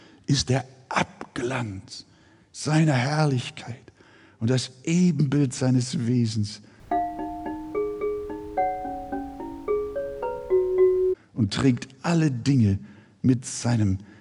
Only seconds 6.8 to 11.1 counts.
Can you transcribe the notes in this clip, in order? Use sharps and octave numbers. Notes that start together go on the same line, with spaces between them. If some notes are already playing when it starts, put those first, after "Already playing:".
D#4 F5
D#4
D#4
G#4
G#4
D#4
C#5 F#5
C#4
C#4
E4
G#4
C#5
B4 A#5
F#4
F#4